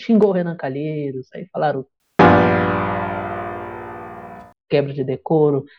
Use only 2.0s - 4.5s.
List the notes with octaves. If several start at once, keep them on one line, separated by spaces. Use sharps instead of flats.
A#1 G2 G3 B3 F4 G#5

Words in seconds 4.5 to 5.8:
quebra de decoro.